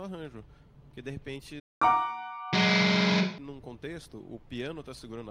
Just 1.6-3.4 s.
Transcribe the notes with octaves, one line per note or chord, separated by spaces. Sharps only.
F#5 A#5 D6
F#3 G#3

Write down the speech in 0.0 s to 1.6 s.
o arranjo. Porque de repente,